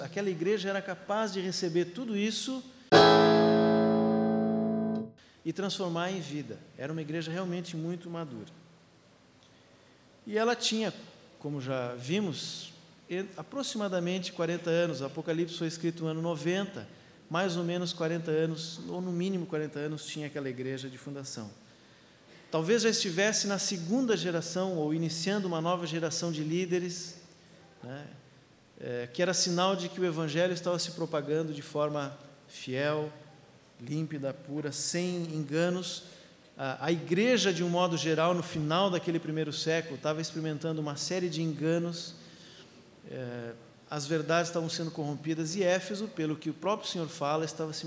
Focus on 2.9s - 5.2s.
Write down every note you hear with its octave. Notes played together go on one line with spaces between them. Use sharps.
A1 A2 D4 G#4 C#5 E5